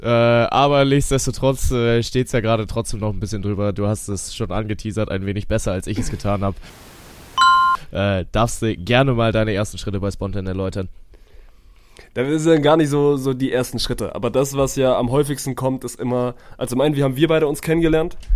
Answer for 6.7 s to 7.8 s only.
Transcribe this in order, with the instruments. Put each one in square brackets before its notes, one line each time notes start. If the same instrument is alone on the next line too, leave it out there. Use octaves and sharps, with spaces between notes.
[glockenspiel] C6 F6